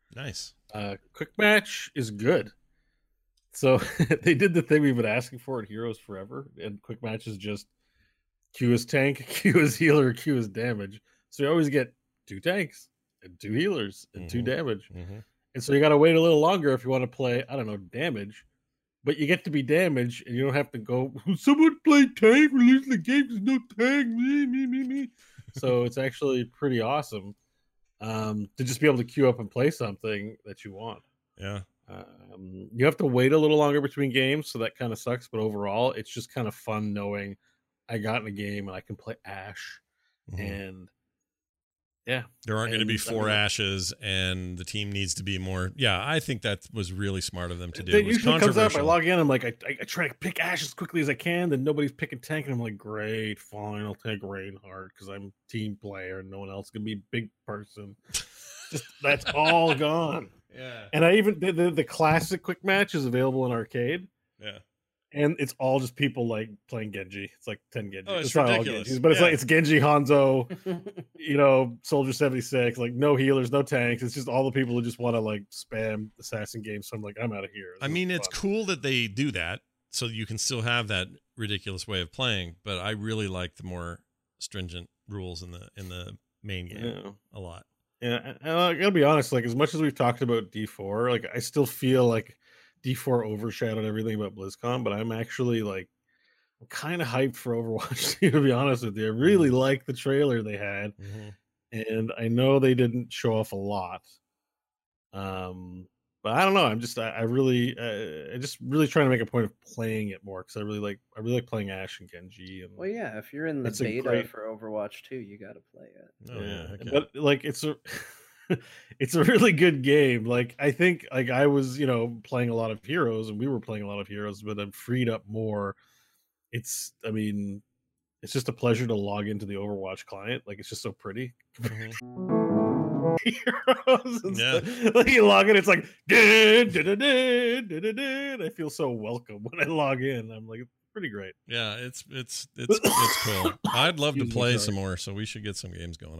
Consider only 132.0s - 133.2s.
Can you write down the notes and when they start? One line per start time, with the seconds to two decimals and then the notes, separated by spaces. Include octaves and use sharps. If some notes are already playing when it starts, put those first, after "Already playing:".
Already playing: B2
132.16 F#3
132.28 E3 A3
132.49 G#2
132.53 A2 A3
132.63 B2
132.70 C#3
132.77 D#3
132.94 C#3
133.01 E3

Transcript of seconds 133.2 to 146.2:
heroes Yeah. like you log in, it's like dun, dun, dun. I feel so welcome when I log in. I'm like it's pretty great. Yeah, it's it's it's it's cool. I'd love to play some more, so we should get some games going.